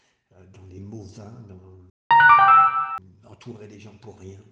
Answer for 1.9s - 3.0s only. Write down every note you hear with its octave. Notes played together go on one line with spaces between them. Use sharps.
A#5
F#6
D6
G5
E6